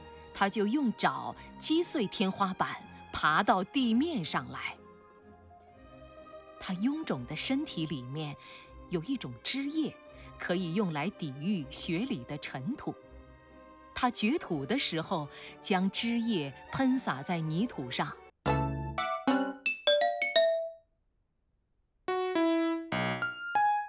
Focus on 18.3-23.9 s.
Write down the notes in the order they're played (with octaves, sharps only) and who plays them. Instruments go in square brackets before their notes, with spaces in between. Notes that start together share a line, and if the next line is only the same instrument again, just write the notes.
[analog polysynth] C#2 A5 [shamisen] E3 A3 A4
[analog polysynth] E5 F#5 D6
[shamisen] G3 C#4 [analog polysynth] C4 F#6
[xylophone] E7
D5
F5
C#7
E5
[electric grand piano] F#4
E4
B1
F6
G#5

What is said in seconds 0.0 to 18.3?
它就用爪击碎天花板，爬到地面上来。它臃肿的身体里面有一种汁液，可以用来抵御雪里的尘土。它掘土的时候，将汁液喷洒在泥土上，